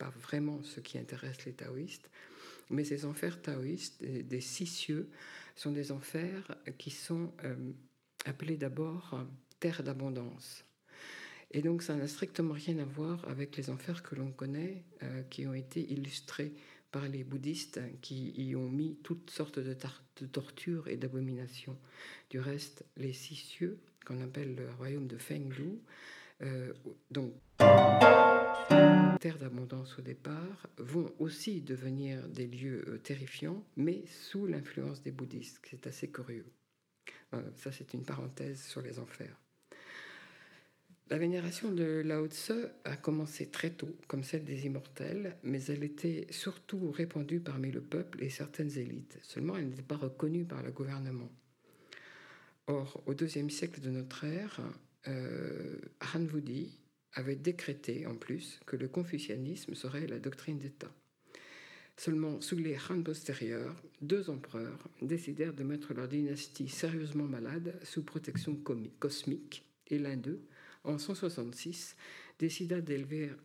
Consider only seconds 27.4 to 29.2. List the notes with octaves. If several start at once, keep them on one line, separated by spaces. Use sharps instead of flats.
C2 G#2 D5 F5
F#5
A#4 C5 C#5 D#5 F5 A5
D#3 F#3 D4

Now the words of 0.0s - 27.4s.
pas vraiment ce qui intéresse les taoïstes. Mais ces enfers taoïstes, des, six cieux, sont des enfers qui sont euh, appelés d'abord terre d'abondance. Et donc ça n'a strictement rien à voir avec les enfers que l'on connaît, euh, qui ont été illustrés par les bouddhistes qui y ont mis toutes sortes de, tortures et d'abominations. Du reste, les six cieux, qu'on appelle le royaume de Fengdu, euh, donc